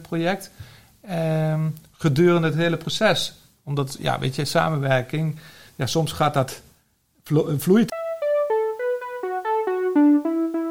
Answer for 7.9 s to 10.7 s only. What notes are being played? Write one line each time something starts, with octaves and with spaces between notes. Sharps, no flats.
E5
D5
A4
B4
B4
F#4
A4
F#4
D4
E4
E4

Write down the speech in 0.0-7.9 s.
project. Uh, gedurende het hele proces. Omdat, ja, weet je, samenwerking, ja, soms gaat dat, vloeit